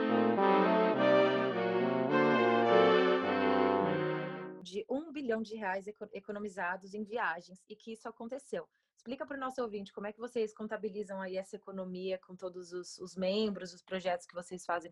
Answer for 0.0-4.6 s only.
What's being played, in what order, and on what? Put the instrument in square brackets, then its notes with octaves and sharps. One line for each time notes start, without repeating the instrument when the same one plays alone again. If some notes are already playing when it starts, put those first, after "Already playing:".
Already playing: [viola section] A3 C4 D#4
[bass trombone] A#2
[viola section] F#3 C4 D#4 A4 [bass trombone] G3
[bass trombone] A3
[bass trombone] C3 [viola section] G3 A#3 D#4 G4 D5
[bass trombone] C3
[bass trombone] A#2 [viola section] F#3 A#3 F#4
[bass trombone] C3
[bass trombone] D3 [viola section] A#3 D4 F#4 C5
[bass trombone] A#2
[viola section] F#3 C4 F#4 A4 D5
[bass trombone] G2 [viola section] C4 F#4 A4
[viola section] D#3 F#3 C4